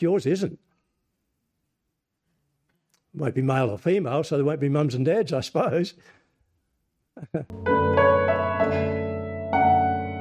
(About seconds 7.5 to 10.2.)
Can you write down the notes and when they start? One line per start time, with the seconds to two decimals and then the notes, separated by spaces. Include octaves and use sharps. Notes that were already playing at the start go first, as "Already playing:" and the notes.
Already playing: F#2 A3
7.66 F#2 D3 A3 B4
7.94 B4
7.97 C#5
8.28 E5
8.59 F#2 D3 A3 E5
9.52 F#2 D3 A3 F#5